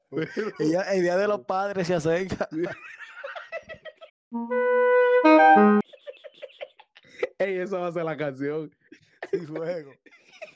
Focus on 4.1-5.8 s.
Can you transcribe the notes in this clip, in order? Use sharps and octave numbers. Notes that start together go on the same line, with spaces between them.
A#3
B4
D#4
G5
G#3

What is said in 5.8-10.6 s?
Ey, esa va a ser la canción. Sin fuego.